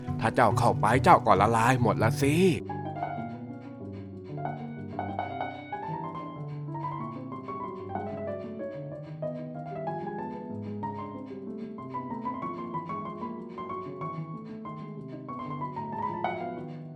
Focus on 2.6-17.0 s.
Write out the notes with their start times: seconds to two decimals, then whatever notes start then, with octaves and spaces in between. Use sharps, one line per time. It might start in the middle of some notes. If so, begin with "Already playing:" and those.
Already playing: G2 F#3
2.69 D3 G#5
2.85 D#4 G5
2.96 F5
3.01 D#4 F#5
3.07 F5
3.17 A#2 F5
3.33 B3
3.49 C#4
3.65 C#4
3.80 G2
3.96 G2
4.12 F#3
4.29 D3
4.37 F5
4.45 A#3 F#5
4.60 A#3
4.77 G2
4.93 G2
4.99 F#5
5.08 D#4 G5
5.19 F#5
5.25 C3
5.30 F5
5.40 D4 F#5
5.56 D4
5.72 G3 G#5
5.83 A5
5.88 E3 A#5
6.04 D4 C6
6.15 C6
6.20 D4
6.36 D3
6.52 D3
6.68 E4
6.74 A#5
6.83 E4 B5
6.91 C6
7.00 A#2 C#6
7.16 C4
7.31 G3 C6
7.48 G3 C#6
7.60 B5
7.64 F#3 C6
7.80 G2
7.89 G5
7.95 G#3 F#5
8.06 E5
8.11 C#3
8.17 E5
8.27 F#3 D5
8.44 A3
8.59 D#4 C#5
8.75 D3
8.92 D#3 D5
9.06 D#3
9.22 B3 D#5
9.39 D#3
9.55 D#3 F5
9.66 F5
9.71 G3 E5
9.87 F3 G#5
10.02 G#3 G#5
10.18 B3 A5
10.34 B3
10.50 G#2
10.66 G#3
10.82 C#3 A#5
10.99 D4 C6
11.15 C4
11.30 G3
11.47 A3
11.62 A3
11.78 C3 C6
11.94 B3 B5
12.10 A3 A#5
12.25 C4 B5
12.34 C6
12.42 F3 C#6
12.58 A#3 C6
12.73 E3 B5
12.89 G#3 C#6
13.05 F3 C6
13.21 A#3 B5
13.37 F#3
13.53 F#3 C6
13.69 F#3 C#6
13.86 C#3
14.01 E3 C#6
14.18 E3
14.34 A3
14.49 A3
14.65 D#3 C6
14.81 G#3
14.97 C3
15.12 D#4
15.29 B3 C#6
15.39 C6
15.45 D3
15.50 C6
15.60 F#3 B5
15.76 A2 A#5
15.92 G#3 A5
15.98 A#5
16.02 B5
16.09 F3 A5
16.24 F#3 F#5
16.34 E5
16.40 B3 F5
16.57 D#3